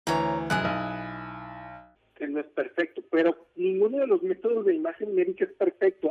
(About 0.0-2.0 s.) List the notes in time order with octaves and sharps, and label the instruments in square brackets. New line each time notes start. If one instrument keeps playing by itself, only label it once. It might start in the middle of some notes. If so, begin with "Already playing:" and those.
[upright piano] D2 E3 [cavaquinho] C#5 A#5
[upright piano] F1 F#2 F#6 [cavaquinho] E4 G#4 D#5
[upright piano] B1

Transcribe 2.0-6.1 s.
que no es perfecto, pero ninguno de los métodos de imagen médica es perfecto.